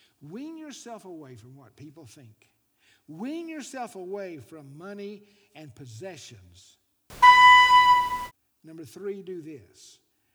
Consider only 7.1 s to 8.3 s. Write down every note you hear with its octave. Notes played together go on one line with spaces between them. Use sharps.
B5